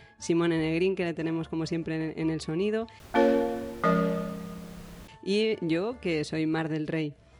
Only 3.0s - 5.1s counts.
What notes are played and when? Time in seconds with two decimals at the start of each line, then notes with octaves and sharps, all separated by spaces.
3.14 A#3 C#4 F4 A#4 C#5
3.84 F3 G#3 C#4 A#4 D#5